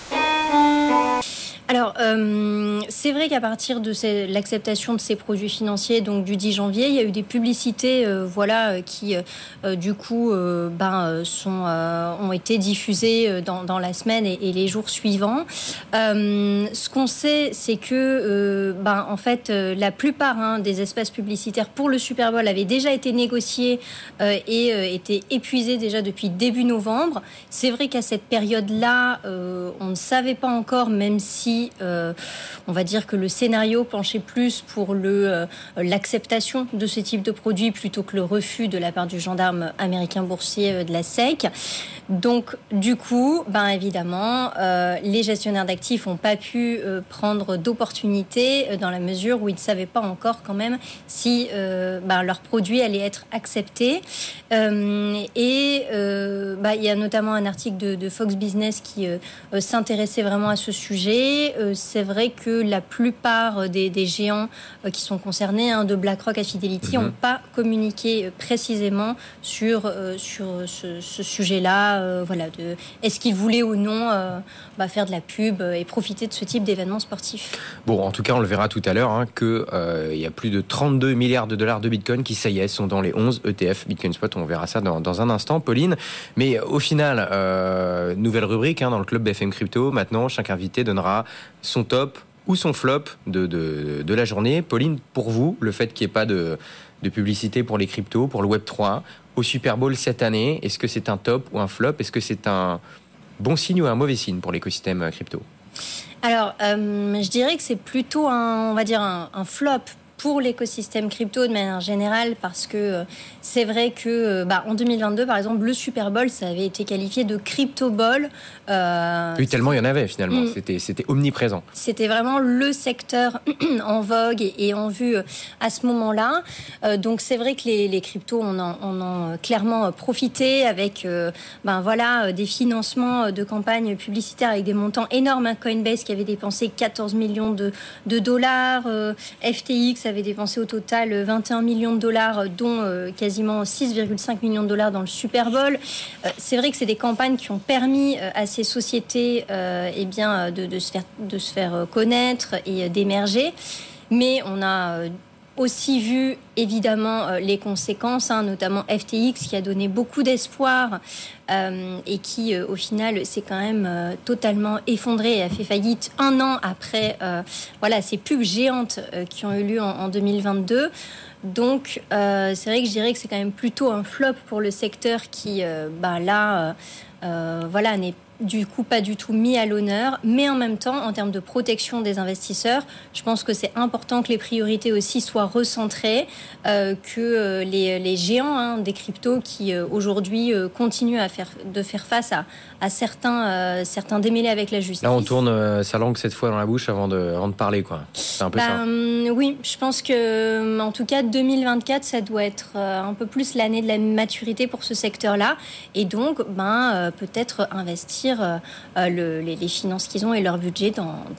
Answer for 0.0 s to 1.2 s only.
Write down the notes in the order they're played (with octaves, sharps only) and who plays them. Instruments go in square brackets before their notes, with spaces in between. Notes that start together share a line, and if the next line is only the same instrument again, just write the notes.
[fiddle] D#4
D4
B3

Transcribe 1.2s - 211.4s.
Alors, euh, c'est vrai qu'à partir de l'acceptation de ces produits financiers, donc du 10 janvier, il y a eu des publicités, euh, voilà, euh, qui du coup, ben, ont été diffusées dans, dans la semaine et, les jours suivants. ce qu'on sait, c'est que, ben, en fait, la plupart hein, des espaces publicitaires pour le Super Bowl avaient déjà été négociés et étaient épuisés déjà depuis début novembre. C'est vrai qu'à cette période-là, on ne savait pas encore, même si euh, on va dire que le scénario penchait plus pour euh, l'acceptation de ce type de produit plutôt que le refus de la part du gendarme américain boursier euh, de la SEC. Donc, du coup, ben évidemment, les gestionnaires d'actifs n'ont pas pu prendre d'opportunités dans la mesure où ils ne savaient pas encore quand même si ben, leur produit allait être accepté. et ben, il y a notamment un article de Fox Business qui s'intéressait vraiment à ce sujet euh, c'est vrai que la plupart des, géants euh, qui sont concernés, hein, de BlackRock à Fidelity, n'ont mhm. pas communiqué euh, précisément sur, sur ce, sujet-là. voilà, de est-ce qu'ils voulaient ou non bah, faire de la pub et profiter de ce type d'événements sportifs. Bon, en tout cas, on le verra tout à l'heure, hein, qu'il y a plus de 32 milliards de dollars de Bitcoin qui, ça y est, sont dans les 11 ETF Bitcoin Spot. On verra ça dans, un instant, Pauline. Mais au final, nouvelle rubrique hein, dans le club BFM Crypto. Maintenant, chaque invité donnera son top ou son flop de, la journée. Pauline, pour vous, le fait qu'il n'y ait pas de, de publicité pour les cryptos, pour le Web 3, au Super Bowl cette année, est-ce que c'est un top ou un flop? Est-ce que c'est un bon signe ou un mauvais signe pour l'écosystème euh, crypto? Alors, euh, je dirais que c'est plutôt un, va dire un, un flop pour l'écosystème crypto de manière générale parce que euh, c'est vrai que euh, bah, en 2022 par exemple le Super Bowl ça avait été qualifié de crypto bowl euh, oui tellement il y en avait finalement. Mm. c'était c'était omniprésent. C'était vraiment le secteur en vogue et, en vue à ce moment-là. Donc c'est vrai que les, les cryptos on en, on en clairement profité avec ben voilà des financements de campagnes publicitaires avec des montants énormes. Coinbase qui avait dépensé 14 millions de, de dollars FTX avait dépensé au total 21 millions de dollars, dont euh, quasiment 6,5 millions de dollars dans le Super Bowl. Euh, c'est vrai que c'est des campagnes qui ont permis euh, à ces sociétés eh bien, de, de, se faire, de se faire connaître et d'émerger. Mais on a aussi vu évidemment euh, les conséquences, hein, notamment FTX qui a donné beaucoup d'espoir euh, et qui euh, au final s'est quand même totalement effondré et a fait faillite un an après voilà ces pubs géantes qui ont eu lieu en, en 2022. Donc c'est vrai que je dirais que c'est quand même plutôt un flop pour le secteur qui bah, là voilà n'est du coup pas du tout mis à l'honneur, mais en même temps, en termes de protection des investisseurs, je pense que c'est important que les priorités aussi soient recentrées, euh, que euh, les, les, géants hein, des cryptos qui euh, aujourd'hui euh, continuent à faire, de faire face à, à certains, certains démêlés avec la justice. Là, on tourne sa langue cette fois dans la bouche avant de, avant de parler, quoi. C'est un peu bah, ça. oui, je pense que, en tout cas, 2024, ça doit être un peu plus l'année de la maturité pour ce secteur-là, et donc, ben, peut-être investir euh, les, les, finances qu'ils ont et leur budget dans